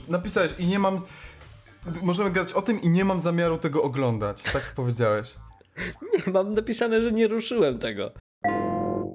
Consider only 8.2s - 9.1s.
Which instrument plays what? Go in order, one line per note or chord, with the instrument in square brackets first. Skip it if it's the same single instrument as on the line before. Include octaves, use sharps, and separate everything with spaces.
[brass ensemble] F#1 [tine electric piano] G#2 F4 [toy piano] F5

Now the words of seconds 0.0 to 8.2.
Napisałeś i nie mam... Możemy gadać o tym i nie mam zamiaru tego oglądać. Tak powiedziałeś. Mam napisane, że nie ruszyłem tego.